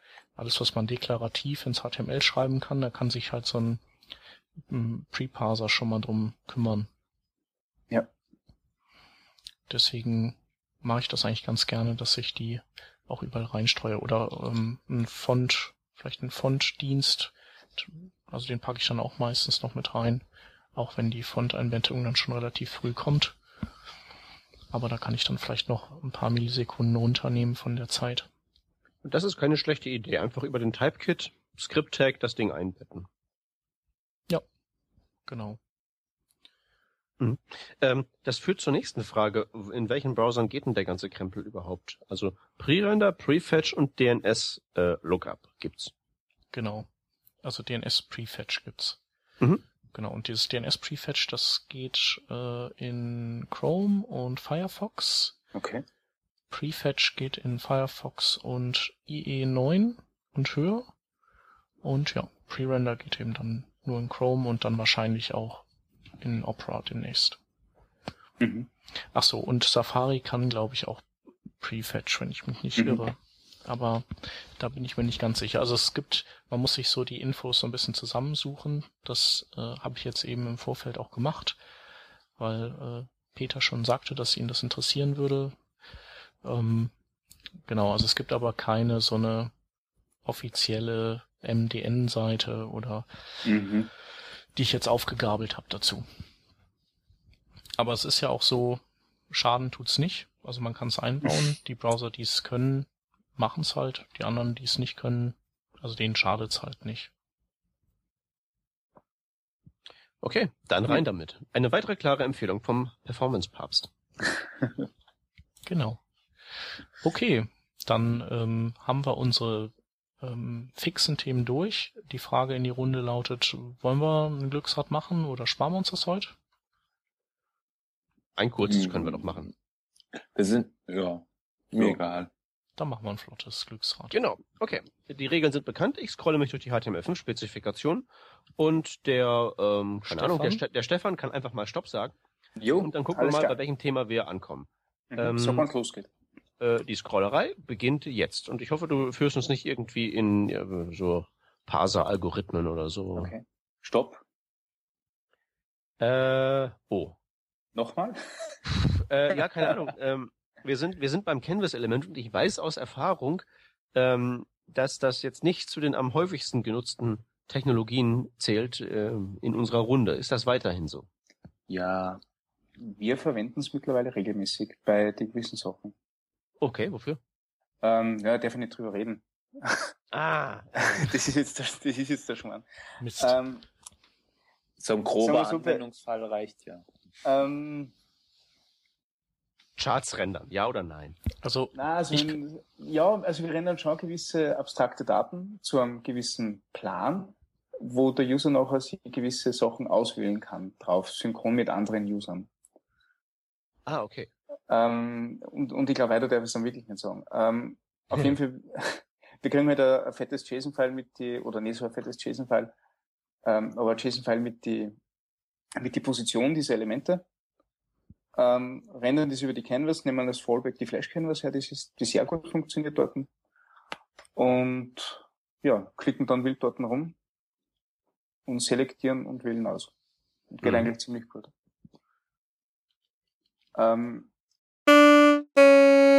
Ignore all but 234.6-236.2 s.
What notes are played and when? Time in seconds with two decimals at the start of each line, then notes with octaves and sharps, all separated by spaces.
234.88 D4
235.57 C#4